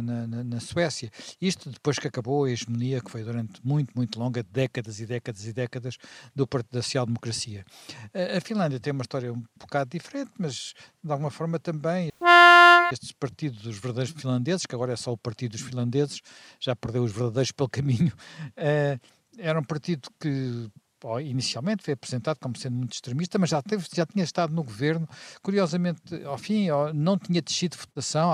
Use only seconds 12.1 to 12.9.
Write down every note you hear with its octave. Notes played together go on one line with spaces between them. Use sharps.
F4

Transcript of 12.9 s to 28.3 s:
estes partidos dos verdadeiros finlandeses, que agora é só o Partido dos Finlandeses, já perdeu os verdadeiros pelo caminho, uh, era um partido que inicialmente foi apresentado como sendo muito extremista, mas já, teve, já tinha estado no governo. Curiosamente, ao fim, não tinha descido de votação.